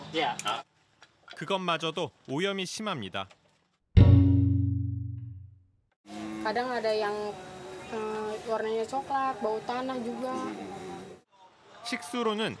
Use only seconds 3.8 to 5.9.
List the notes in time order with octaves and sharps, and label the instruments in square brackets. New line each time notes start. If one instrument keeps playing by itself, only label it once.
[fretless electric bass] F#2 A#2 C#4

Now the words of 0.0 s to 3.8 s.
예. 그것마저도 오염이 심합니다.